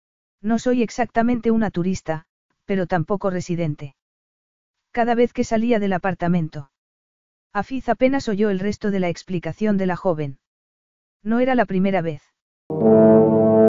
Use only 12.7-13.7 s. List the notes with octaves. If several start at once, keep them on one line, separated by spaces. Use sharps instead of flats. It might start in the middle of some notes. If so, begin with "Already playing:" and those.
Already playing: G2 D#3
A2 A3
A2 A3